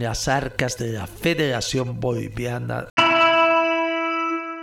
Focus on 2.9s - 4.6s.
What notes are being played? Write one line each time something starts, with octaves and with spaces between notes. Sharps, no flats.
E4 B5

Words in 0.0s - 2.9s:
las arcas de la Federación Boliviana